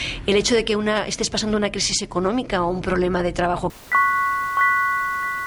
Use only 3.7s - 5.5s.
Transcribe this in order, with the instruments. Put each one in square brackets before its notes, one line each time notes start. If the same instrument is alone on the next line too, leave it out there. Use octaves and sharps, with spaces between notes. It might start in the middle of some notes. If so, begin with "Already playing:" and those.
[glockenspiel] C#6 F#6 B6
C#6 F#6 B6
C#6 F#6 B6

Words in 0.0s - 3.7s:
El hecho de que una, estés pasando una crisis económica o un problema de trabajo